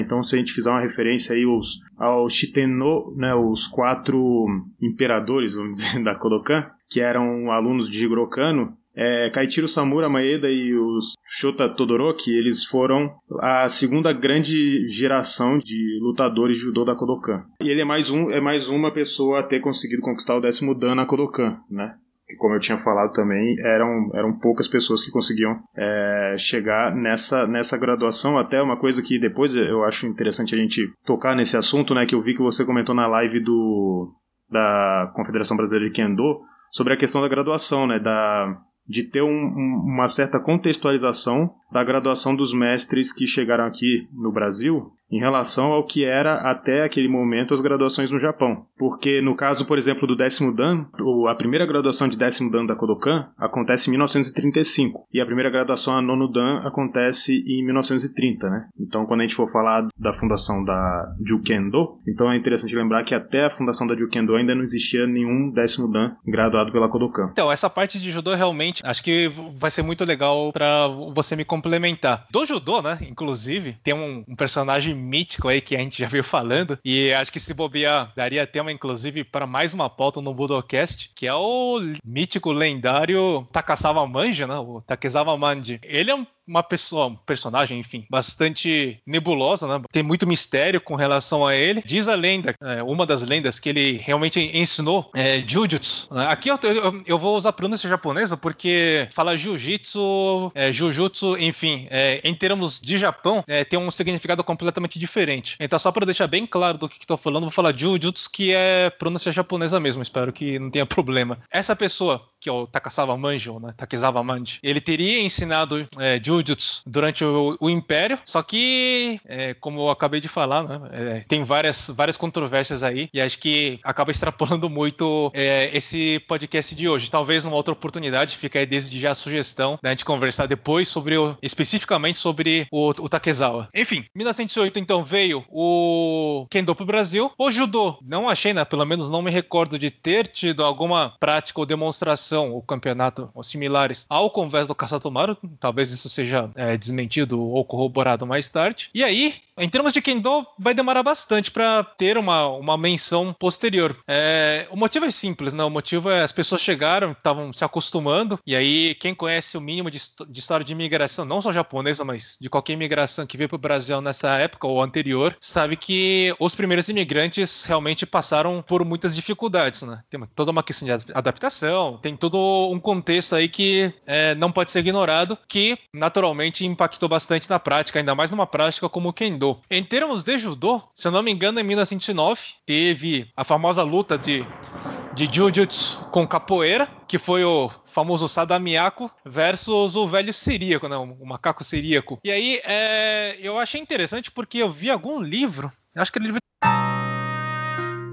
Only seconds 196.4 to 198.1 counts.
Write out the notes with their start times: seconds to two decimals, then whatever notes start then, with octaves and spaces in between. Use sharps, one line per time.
196.63 B2 G3 C#4 D#4 A5 A#5 E6
197.78 F4